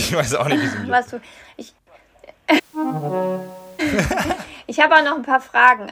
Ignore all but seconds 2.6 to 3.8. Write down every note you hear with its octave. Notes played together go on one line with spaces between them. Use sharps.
D#4
C4
D#3
D3
F#3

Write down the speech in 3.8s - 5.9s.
ich habe auch noch ein paar Fragen.